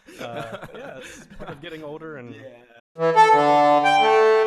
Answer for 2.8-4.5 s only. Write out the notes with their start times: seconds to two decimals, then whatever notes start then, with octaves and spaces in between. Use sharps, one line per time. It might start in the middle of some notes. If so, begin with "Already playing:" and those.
2.98 E3
3.16 A4
3.32 D3
3.84 G5
4.01 A3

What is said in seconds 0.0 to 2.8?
Uh, yeah, it's part of getting older, and yeah,